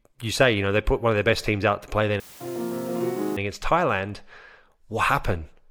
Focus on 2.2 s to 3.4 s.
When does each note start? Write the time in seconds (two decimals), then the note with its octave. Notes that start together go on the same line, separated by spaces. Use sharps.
2.40 C3 F4
2.56 F3 A#3
2.71 C3
2.86 F3 A#3
2.95 F4
3.01 C3 F#4
3.15 D#3 G#3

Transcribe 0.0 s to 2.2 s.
you say you know they put one of their best teams out to play then